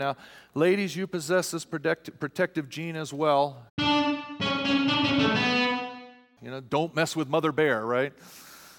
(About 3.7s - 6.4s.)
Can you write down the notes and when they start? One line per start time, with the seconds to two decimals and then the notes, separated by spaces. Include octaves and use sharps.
3.79 D4
4.41 C#4
4.65 C#4
4.88 D4
5.04 C#4
5.20 A3
5.35 B3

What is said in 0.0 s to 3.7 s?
Now, ladies, you possess this protect, protective gene as well.